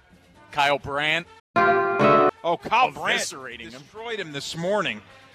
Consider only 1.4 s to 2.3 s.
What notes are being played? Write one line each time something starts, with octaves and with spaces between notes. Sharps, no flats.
F4 G4
D3 F#4 D#5 E5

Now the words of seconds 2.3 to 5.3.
Oh, Kyle Brandt Eviscerating him. destroyed him this morning.